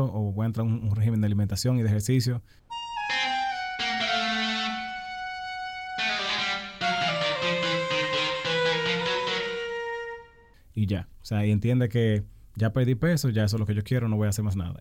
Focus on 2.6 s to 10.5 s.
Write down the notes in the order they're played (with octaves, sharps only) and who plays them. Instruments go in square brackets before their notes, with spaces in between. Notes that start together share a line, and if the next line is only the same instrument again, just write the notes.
[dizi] A#5
G#5
[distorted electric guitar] C4
[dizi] G5
F#5
[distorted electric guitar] A#3 [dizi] F#5
[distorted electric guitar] A#3 [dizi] E5
[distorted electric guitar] A3 [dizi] F5
[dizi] F#5
[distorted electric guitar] A3
G#3
G3
G#3
G3
[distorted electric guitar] F#3 [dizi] F5
[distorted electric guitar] E3
[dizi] D5
[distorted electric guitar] D#3
[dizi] C5
[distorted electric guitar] F3
E3
D#3
D3
D#3
[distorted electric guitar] E3 [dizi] B4
[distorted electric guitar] E3
[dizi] A#4
[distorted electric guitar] F3
[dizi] B4
[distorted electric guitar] F#3
[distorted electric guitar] F#3 [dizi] A#4